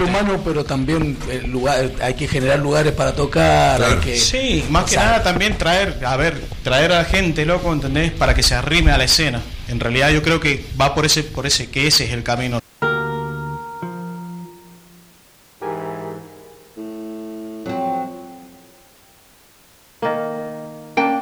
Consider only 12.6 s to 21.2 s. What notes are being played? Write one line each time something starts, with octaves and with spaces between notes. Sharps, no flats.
D2 A#3 G4 A#4
F3
G#2 E3 G4 A#4 G#5
A2
F2 F#3 C4
D#3 A#3
A#3 C#4 D4 G5 A5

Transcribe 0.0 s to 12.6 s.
humano, pero también eh, lugar, hay que generar lugares para tocar. Claro. Hay que, Sí, más que nada también traer, a ver, traer a gente, loco, ¿entendés? Para que se arrime a la escena. En realidad yo creo que va por ese, por ese, que ese es el camino